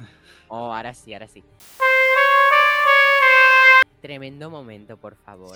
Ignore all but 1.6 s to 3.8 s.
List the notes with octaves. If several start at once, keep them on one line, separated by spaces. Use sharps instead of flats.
C5
C#5
D5
C#5
C5